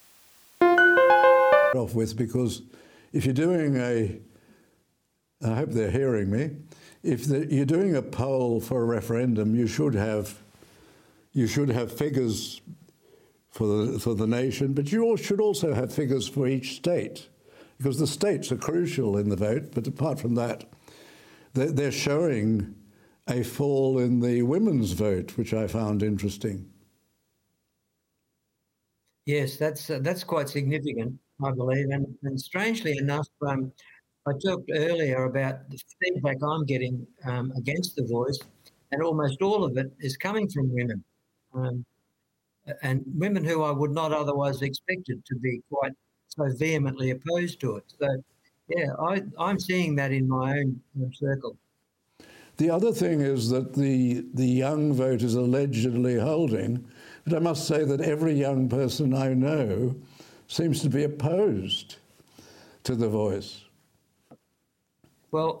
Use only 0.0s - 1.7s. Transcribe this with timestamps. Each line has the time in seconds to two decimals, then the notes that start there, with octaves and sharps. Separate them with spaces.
0.61 F4
0.78 F#6
0.97 C5
1.10 G#5
1.23 C5
1.52 D5